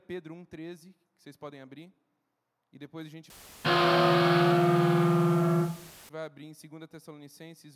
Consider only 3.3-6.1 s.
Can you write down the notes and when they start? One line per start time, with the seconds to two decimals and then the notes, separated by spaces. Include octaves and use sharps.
3.66 E3 F4 C#5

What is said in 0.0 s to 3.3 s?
Pedro 1,13, que vocês podem abrir, e depois a gente